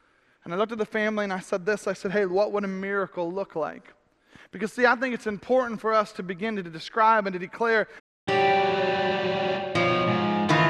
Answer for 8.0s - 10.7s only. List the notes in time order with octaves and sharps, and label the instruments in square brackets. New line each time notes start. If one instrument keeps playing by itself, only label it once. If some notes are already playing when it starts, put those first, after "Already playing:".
[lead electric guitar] F#3 G3 [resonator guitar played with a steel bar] G4
[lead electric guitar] B2 C#5 [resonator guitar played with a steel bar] F3
[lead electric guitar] G#2
[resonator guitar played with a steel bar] A2 D#3 E3 [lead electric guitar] F4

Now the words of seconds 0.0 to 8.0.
And I looked at the family and I said this I said, hey, what would a miracle look like? Because, see, I think it's important for us to begin to describe and to declare